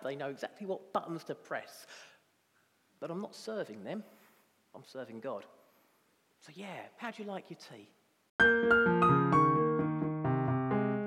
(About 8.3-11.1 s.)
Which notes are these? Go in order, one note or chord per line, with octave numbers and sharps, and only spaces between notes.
A#3 G6
A#3
F6
F3
D#6
C#3
D#3 C#6
A#3
D#3
D#3
C3
C3
G#3